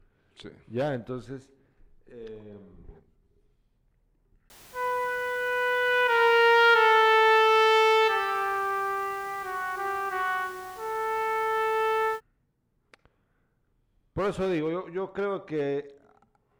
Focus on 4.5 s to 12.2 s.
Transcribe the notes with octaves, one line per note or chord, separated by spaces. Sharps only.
B4
A#4
A4
G4
F#4
G4
F#4
A4